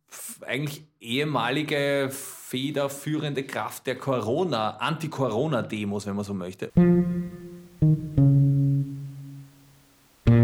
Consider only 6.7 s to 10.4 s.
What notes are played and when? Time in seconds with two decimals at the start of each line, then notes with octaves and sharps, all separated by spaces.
6.77 F3
7.82 D#3
8.18 C#3
10.27 A#2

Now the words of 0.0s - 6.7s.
eigentlich ehemalige federführende Kraft der Corona, Anti-Corona-Demos, wenn man so möchte.